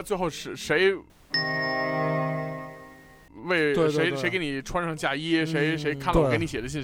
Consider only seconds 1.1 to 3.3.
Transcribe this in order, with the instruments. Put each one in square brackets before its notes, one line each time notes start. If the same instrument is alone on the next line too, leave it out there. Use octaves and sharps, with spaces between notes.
[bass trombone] C3 [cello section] D#3 [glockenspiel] A#6